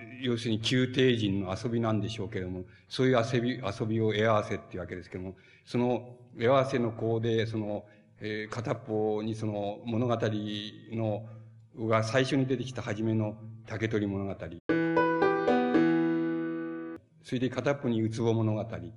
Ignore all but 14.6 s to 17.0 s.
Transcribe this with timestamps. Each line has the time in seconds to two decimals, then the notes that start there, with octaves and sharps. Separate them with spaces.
14.69 E3
14.97 B4
15.22 G4
15.48 B3
15.74 E3